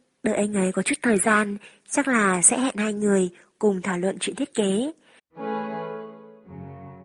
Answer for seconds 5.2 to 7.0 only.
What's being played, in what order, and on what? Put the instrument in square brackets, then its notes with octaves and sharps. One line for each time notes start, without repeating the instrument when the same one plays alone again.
[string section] E3 A3 C#4 G#4 B4
F#2 C#3 F#3